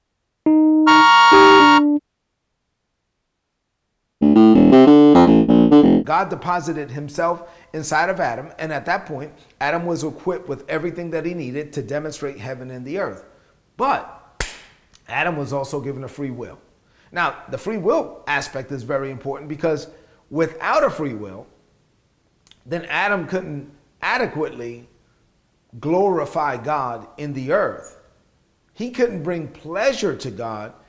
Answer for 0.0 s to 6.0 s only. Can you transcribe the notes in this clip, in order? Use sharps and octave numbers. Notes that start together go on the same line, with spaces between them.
D#4
A#5 C#6 F6
D#4 G4 D#6
D4
D2
A2
E1
C3
D3
F2
A1
A#1
D3
F1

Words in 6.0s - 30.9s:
God deposited himself inside of Adam. And at that point, Adam was equipped with everything that he needed to demonstrate heaven and the earth. But Adam was also given a free will. Now, the free will aspect is very important because without a free will, then Adam couldn't adequately glorify God in the earth. He couldn't bring pleasure to God